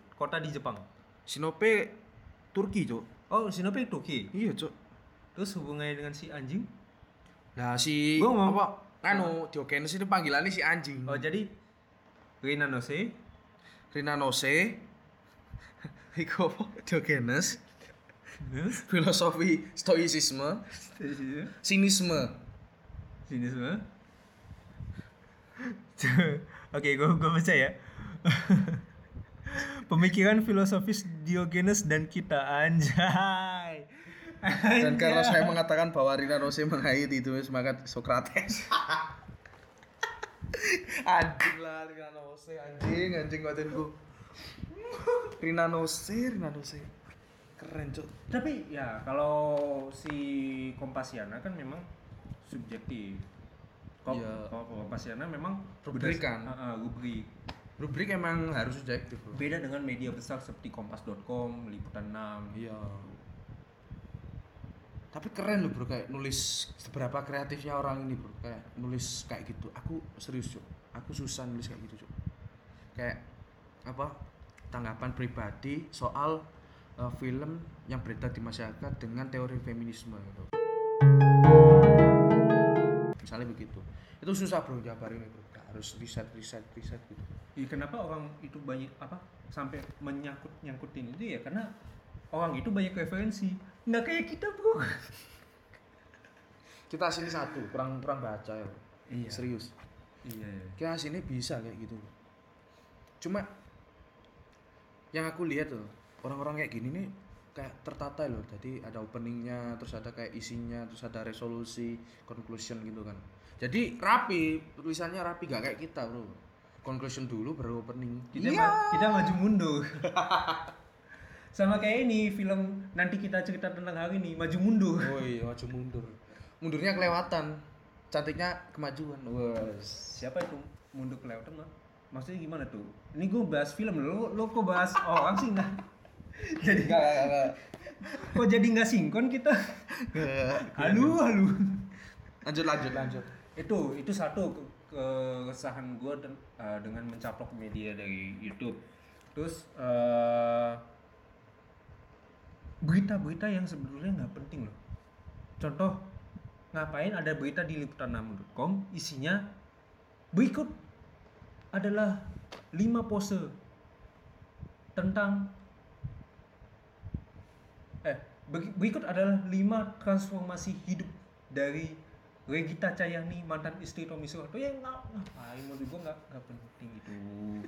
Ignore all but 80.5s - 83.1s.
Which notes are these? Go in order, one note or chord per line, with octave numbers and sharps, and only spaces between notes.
A4
C#3
G#5
D#2
F#3
G#3
E4
A3
G#4
F4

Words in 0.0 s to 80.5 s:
kota di Jepang. Sinope Turki cuk Oh, itu Turki. iya cuk Terus hubungannya dengan si anjing? nah si Gua mau- apa anu Diogenes itu panggilannya si anjing Oh, jadi Rina Nose Rina Nose Iku apa? Diogenes filosofi stoicisme sinisme Sini semua. Oke, gue gue baca ya. Pemikiran filosofis Diogenes dan kita anjay. dan karena saya mengatakan bahwa Rina Nose menghayati itu maka Socrates anjing lah Rina Nose anjing anjing batinku Rina Nose Rina Nose keren cok Tapi ya kalau si Kompasiana kan memang subjektif. Kok Iya. Kompasiana memang Rubrik bedas- kan? Ah, ah, rubrik. Rubrik emang harus subjektif bro. Beda dengan media besar seperti Kompas.com, Liputan 6. iya. Tapi keren loh bro kayak nulis seberapa kreatifnya orang ini bro. Kayak nulis kayak gitu. Aku serius cok aku susah nulis kayak gitu cok kayak apa tanggapan pribadi soal uh, film yang beredar di masyarakat dengan teori feminisme gitu.